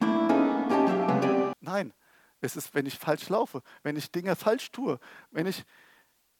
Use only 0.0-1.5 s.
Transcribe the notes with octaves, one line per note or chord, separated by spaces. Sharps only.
A3 A#3 D4 E4
A#3 B3 C#4 D#4 G#4 A4
A#3 C#4 G4 D#5 G5 A5
F#3 G4 E5 F5
C#3 G#3 A3 B3 C4
B3 C4 G4 D5 G5 G#5